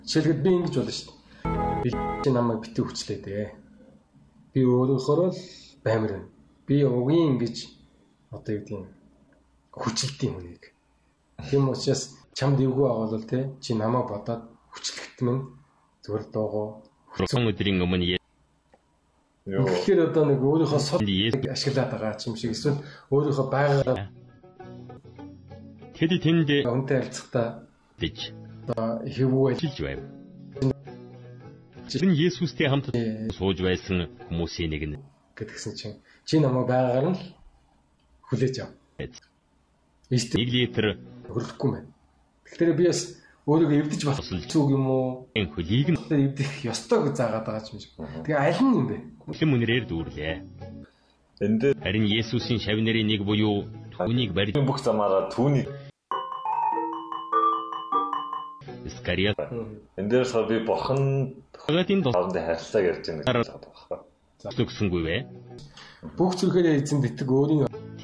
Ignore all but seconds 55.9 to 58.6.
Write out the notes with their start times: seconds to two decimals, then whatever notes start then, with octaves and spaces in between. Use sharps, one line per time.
56.11 F4 C5 C6
56.32 C6
56.45 A5
56.52 A#5
56.63 A5
56.72 E4 A#4 A#5
56.93 C6
57.12 C6
57.32 E4 A4 C5 D6
57.43 D6
57.53 C6
57.72 C6
57.92 D4 F4 A#4 D6
58.13 C6
58.33 C6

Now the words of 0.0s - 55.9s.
Жишээлбэл би ингэж болно шүү дээ. Би чи намайг битүү хүчлээ дээ. Би өөрөөрөө л баймар байна. Би угийн ингэж одоо юу гэдэг юм хүчлэлтийн хүнийг. Тийм учраас чамд эвгүй байгаа бол те чи намайг бодоод хүчлэгт минь зүгээр дуугаа Сон өдрийн өмнө Тэгэхээр одоо нэг өөрийнхөө сод ашиглаад байгаа юм шиг эсвэл өөрийнхөө байгаль тэд тэнд үнтэй харилцахдаа дэж одоо хэвгүй жилж байв. Чин Есүстэй хамт сууж байсан хүмүүсийн нэг нь гэдгсэн чинь чи намайг байгаагаар нь хүлээж ав. Ийштэй нэг литр хөрлөхгүй мэн. Тэгэхээр би бас өөрийгөө эвдэж болох зүг юм уу? хөлийг нь эвдэх ёстой гэж заагаад байгаа юм шиг. Тэгээ аль нь юм бэ? Хүлэм үнрээр дүүрлээ. дээр Харин Есүсийн шавнырын нэг буюу түүнийг барьж бүх замаараа түүний